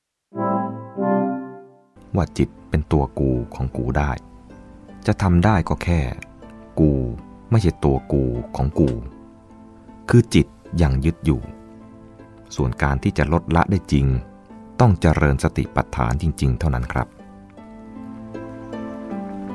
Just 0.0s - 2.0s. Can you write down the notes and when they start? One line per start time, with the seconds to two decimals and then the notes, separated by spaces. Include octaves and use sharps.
0.35 A2 G3 C4 E4
0.96 C3 G3 D4 F4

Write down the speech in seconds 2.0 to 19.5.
ว่าจิตเป็นตัวกูของกูได้จะทำได้ก็แค่กูไม่ใช่ตัวกูของกูคือจิตยังยึดอยู่ส่วนการที่จะลดละได้จริงต้องเจริญสติปัฏฐานจริง ๆ เท่านั้นครับ